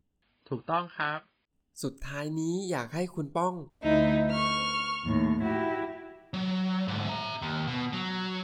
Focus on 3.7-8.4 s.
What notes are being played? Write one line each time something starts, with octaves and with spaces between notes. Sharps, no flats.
D2 D#4 E4
C#6 F6
D#2 A2
E4 F#4 G4
F#3
D2 G#2
E5 A#5
D#2
B2
F#3